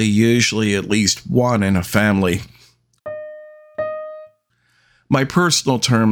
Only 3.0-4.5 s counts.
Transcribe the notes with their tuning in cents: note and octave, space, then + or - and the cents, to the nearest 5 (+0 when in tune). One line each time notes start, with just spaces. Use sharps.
D#5 -35
D#5 -10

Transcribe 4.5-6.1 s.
My personal term